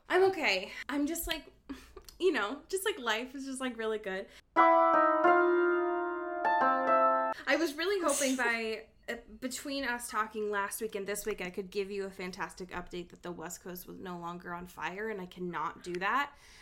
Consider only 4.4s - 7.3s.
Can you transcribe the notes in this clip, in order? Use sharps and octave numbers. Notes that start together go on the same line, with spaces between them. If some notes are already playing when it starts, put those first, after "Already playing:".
E4 E5 F#5 D6
D#4
F4 F5
A5
C4
E5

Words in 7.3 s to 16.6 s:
I was really hoping by between us talking last week and this week, I could give you a fantastic update that the West Coast was no longer on fire, and I cannot do that,